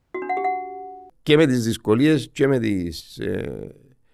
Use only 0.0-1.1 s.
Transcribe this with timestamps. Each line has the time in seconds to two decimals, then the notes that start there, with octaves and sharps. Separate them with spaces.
0.14 F#4
0.22 D4
0.29 F#5
0.37 G4
0.44 F#5